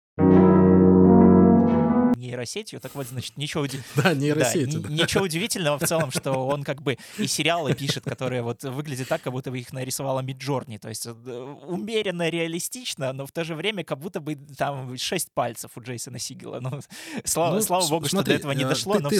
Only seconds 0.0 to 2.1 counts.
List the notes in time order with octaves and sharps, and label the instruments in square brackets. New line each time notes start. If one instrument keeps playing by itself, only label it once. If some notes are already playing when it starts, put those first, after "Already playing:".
[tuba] F#2 [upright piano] D#3
[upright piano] E4
E4
D#3
D#3
A#3
E4
A#3
E3
E3
B3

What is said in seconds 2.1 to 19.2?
нейросетью, так вот, значит, ничего, уди... да, нейросеть, да, да. ничего удивительного в целом, что он как бы и сериалы пишет, которые вот выглядят так, как будто бы их нарисовала Миджорни, то есть умеренно реалистично но в то же время как будто бы там шесть пальцев у Джейсона Сигела. Ну, слава, Ну, слава с- богу, смотри, что до этого не э, дошло, ты, но ты,